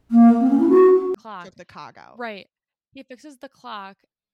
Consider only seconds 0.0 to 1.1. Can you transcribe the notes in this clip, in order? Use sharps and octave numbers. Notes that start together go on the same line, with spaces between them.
A#3
C4
C#4
E4
F#4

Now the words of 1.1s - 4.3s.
clock. took the cog out. Right. He fixes the clock,